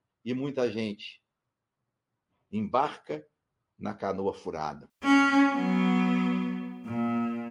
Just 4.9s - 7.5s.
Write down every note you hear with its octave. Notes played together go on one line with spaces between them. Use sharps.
C#4
F#3 B3
A#2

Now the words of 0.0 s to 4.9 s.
e muita gente embarca na canoa furada.